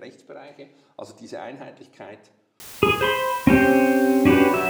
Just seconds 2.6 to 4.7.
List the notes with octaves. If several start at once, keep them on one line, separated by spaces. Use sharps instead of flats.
G#4
C5 B5 C6
C4 C#4 G4 C5
C#4 D4 F#4 G4 B4
F#3 E5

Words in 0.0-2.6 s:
Rechtsbereiche. Also diese Einheitlichkeit